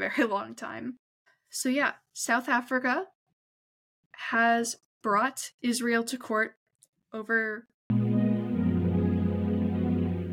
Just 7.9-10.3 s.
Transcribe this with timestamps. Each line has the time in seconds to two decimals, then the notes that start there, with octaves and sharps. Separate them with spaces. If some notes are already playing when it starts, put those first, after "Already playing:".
Already playing: A#2 G#3 B3
8.10 D#5
8.50 F#2 F3 G#3 B3 A#4
8.91 G#4
9.70 F#4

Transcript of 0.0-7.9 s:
very long time. So yeah, South Africa has brought Israel to court over